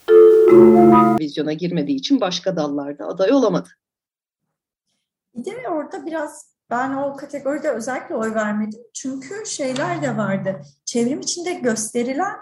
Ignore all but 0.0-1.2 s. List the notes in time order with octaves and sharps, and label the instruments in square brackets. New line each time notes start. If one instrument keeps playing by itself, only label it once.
[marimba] F4 A4
[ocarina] F#4
[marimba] C#3 A3 E4 [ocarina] F4
[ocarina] F5
[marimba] B5 D#6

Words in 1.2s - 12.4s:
vizyona girmediği için başka dallarda aday olamadı. Bir de orada biraz ben o kategoride özellikle oy vermedim. Çünkü şeyler de vardı. Çevrim içinde gösterilen